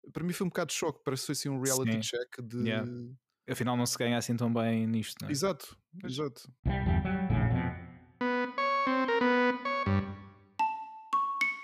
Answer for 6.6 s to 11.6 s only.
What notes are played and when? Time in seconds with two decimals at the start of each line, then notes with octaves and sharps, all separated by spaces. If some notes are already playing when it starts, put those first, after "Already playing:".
6.66 C2 E3 G3
6.86 G1 E2 G3
7.05 F#3 G3
7.30 F1 A#1 A2 C#3
7.50 F2 B2
8.21 B3
8.58 C#5
8.87 C4
9.08 A#4
9.21 B3
9.65 C#5
9.86 G2
10.59 A5
11.13 C#6
11.41 C#7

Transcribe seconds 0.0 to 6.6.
Para mim foi um bocado de choque, parece que foi assim um reality Sim. check de. Yeah. Afinal, não se ganha assim tão bem nisto, não é? Exato, exato.